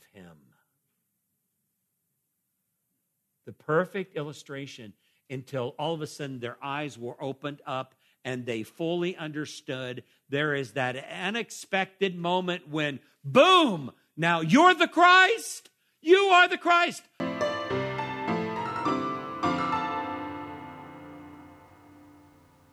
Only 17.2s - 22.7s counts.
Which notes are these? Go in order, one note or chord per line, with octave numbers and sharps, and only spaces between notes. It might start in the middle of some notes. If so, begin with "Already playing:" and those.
Already playing: A2 F3 C4 E4 D5
D5
C2 C3 G3
A5
A2 F3 A3 E4
A#5
E6
E6
D3 G3 C4 E4 D6
F2 D3 F3 C4 F4 D6
E6
A5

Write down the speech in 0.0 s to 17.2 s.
him. The perfect illustration until all of a sudden their eyes were opened up and they fully understood. There is that unexpected moment when, boom, now you're the Christ. You are the Christ.